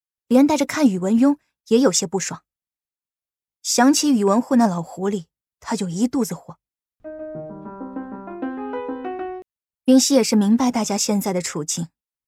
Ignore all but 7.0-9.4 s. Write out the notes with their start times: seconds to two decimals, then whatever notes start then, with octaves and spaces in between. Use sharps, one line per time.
7.04 D#4
7.19 D#4
7.35 D#3
7.49 G3
7.65 G3
7.80 C4
7.96 C4
8.12 G3
8.27 F4
8.42 C4
8.57 G#4
8.73 B4
8.88 C4
9.04 F#4
9.19 F#4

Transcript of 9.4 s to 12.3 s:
云溪也是明白大家现在的处境，